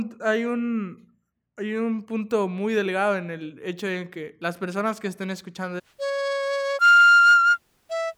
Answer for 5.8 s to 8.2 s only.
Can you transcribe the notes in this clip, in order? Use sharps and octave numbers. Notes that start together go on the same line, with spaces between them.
C#5
F6
E5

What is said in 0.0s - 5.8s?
hay, un, hay un punto muy delgado en el hecho de que las personas que estén escuchando